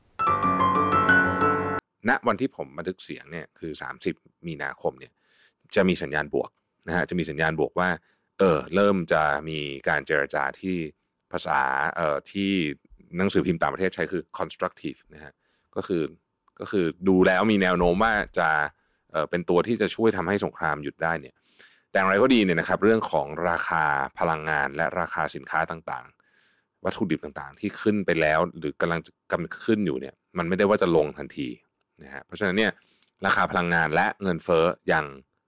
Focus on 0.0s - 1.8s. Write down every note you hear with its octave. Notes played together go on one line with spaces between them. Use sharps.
E6
G1 D6
F#2 D6
G1 C6
D3 D6
G1 E6
F#2 F#6
G1
D3 E6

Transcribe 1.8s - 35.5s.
ณวันที่ผมบันทึกเสียงเนี่ยคือ 30 มีนาคมเนี่ย จะมีสัญญาณบวกนะฮะจะมีสัญญาณบวกว่าเออเริ่มจะมีการเจรจาที่ภาษาเอ่อที่ หนังสือพิมพ์ต่างประเทศใช้คือ constructive นะฮะ ก็คือก็คือดูแล้วมีแนวโน้มว่าจะเอ่อเป็นตัวที่จะช่วยทำให้สงครามหยุดได้เนี่ยแต่อย่างไรก็ดีเนี่ยนะครับ เรื่องของราคาพลังงานและราคาสินค้าต่างๆ วัตถุดิบต่างๆ ที่ขึ้นไปแล้ว หรือกำลังกำลังขึ้นอยู่เนี่ย มันไม่ได้ว่าจะลงทันทีนะฮะเพราะฉะนั้นเนี่ยราคาพลังงานและเงินเฟ้อยัง